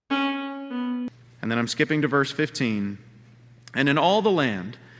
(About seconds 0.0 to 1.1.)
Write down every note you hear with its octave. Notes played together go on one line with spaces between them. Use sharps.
C#4
B3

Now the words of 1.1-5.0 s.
And then I'm skipping to verse 15. And in all the land,